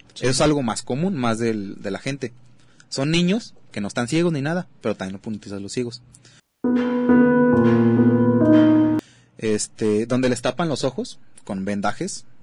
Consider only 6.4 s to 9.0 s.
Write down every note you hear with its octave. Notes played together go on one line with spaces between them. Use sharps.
B3
B3
A#2
B3
D#4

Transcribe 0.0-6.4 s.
Eso es algo más común, más del, de la gente. Son niños que no están ciegos ni nada, pero también no pueden utilizar los ciegos.